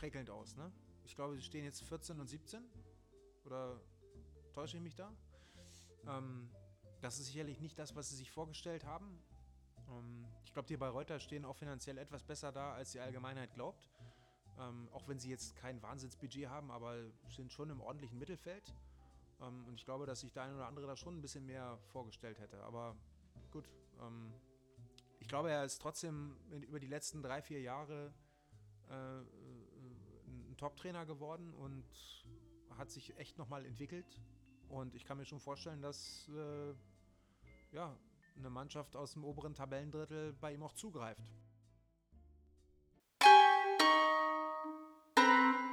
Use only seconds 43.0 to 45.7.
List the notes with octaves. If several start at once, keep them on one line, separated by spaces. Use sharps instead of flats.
G4 G#5 C#6
D#4 C#6
C4 B4 A#5